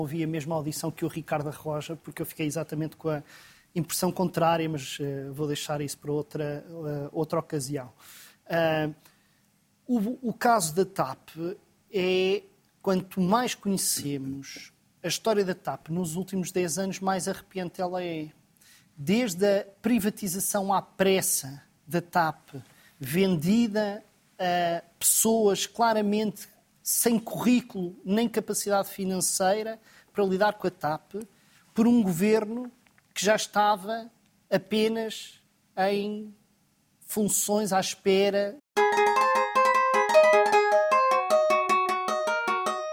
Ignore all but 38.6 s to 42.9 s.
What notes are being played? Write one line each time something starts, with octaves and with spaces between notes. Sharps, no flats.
G#4 B5
G#4 A#5
A#5
C5 A5
G#4 A#5
C5
B5
C5
G#4 B5
D#5 A#5
B5
G#4
A5
G#4 G#5
D#5
C5
F#4
D#5
F#4
F#4
F#4
D#5
A#4
F#4
D#5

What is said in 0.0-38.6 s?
ouvi a mesma audição que o Ricardo Roja, porque eu fiquei exatamente com a impressão contrária, mas uh, vou deixar isso para outra, uh, outra ocasião. Uh, o, o caso da TAP é, quanto mais conhecemos a história da TAP nos últimos 10 anos, mais arrepiante ela é desde a privatização à pressa da TAP, vendida a pessoas claramente sem currículo nem capacidade financeira para lidar com a TAP, por um governo que já estava apenas em funções à espera